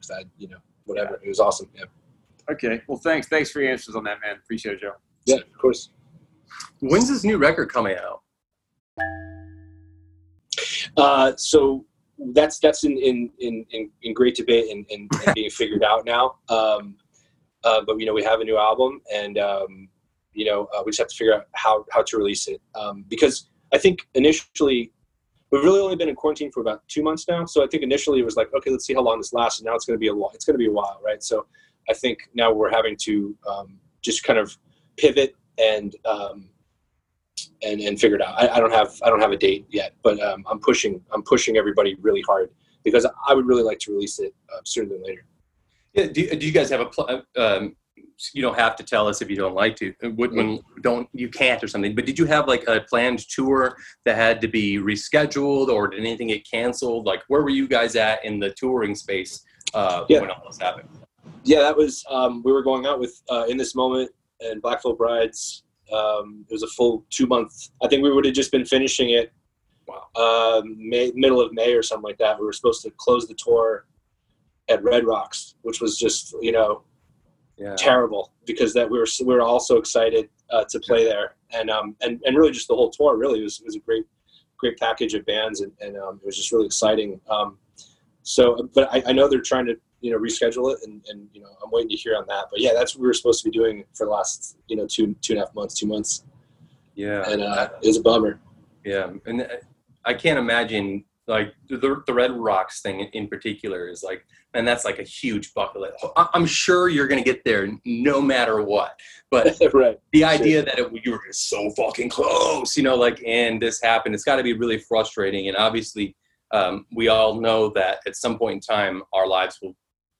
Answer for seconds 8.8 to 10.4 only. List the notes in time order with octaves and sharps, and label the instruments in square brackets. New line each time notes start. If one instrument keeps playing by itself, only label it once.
[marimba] F2 E5 G5 G#6 A6